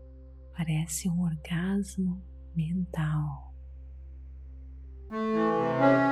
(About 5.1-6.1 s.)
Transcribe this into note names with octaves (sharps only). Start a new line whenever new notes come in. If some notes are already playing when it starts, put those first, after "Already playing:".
A3
E3
C3
C#4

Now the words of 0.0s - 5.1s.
Parece um orgasmo mental.